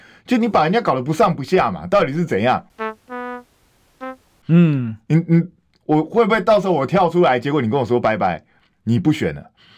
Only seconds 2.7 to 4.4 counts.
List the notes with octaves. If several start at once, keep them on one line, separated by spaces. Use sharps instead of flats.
A3
B3
C4